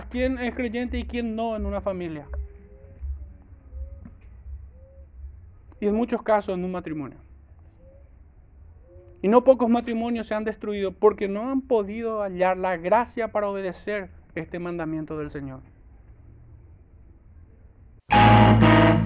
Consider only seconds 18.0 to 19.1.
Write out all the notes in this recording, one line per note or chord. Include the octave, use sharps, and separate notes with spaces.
A1 G#2 B2 G#5
E3 D#4